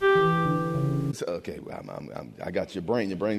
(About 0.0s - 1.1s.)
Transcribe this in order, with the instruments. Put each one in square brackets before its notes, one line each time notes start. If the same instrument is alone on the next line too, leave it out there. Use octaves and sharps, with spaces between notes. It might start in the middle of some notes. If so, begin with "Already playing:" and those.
Already playing: [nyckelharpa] G4
[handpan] E3
D3
C#3